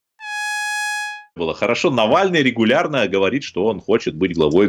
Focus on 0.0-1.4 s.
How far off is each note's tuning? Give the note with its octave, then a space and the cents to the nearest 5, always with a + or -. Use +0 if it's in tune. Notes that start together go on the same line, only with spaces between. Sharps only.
G#5 +15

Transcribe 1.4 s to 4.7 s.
было хорошо. Навальный регулярно говорит, что он хочет быть главой